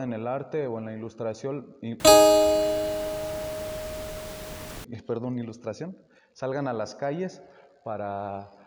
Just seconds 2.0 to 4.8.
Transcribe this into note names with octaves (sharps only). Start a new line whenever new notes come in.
D#4 G#4